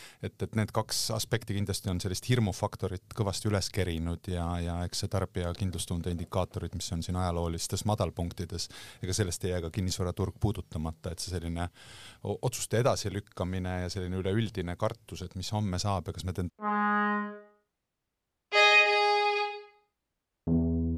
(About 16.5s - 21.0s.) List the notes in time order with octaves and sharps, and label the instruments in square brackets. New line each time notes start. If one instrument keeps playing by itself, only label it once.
[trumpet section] G#3
[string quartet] G#4 D#5
G#4
[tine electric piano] E2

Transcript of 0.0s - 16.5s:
et, et need kaks aspekti kindlasti on sellist hirmufaktorit kõvasti üles kerinud ja, ja eks see tarbija kindlustunde indikaatorid, mis on siin ajaloolistes madalpunktides, ega sellest ei jää ka kinnisvaraturg puudutamata, et see selline otsuste edasi edasilükkamine ja selline üleüldine kartus, et mis homme saab ja kas ma teen